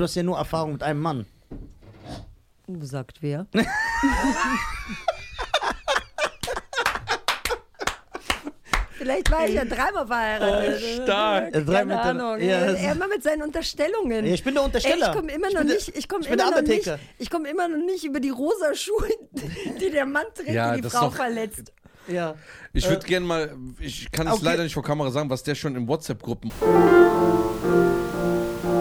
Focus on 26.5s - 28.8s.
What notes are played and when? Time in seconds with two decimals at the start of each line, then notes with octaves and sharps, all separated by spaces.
26.61 A2 A4
26.66 F3
26.75 G4
26.87 F4
26.99 A3
27.12 A2 F3
27.62 C3 F3 A#3
28.13 A#2 F3
28.63 A#2 F3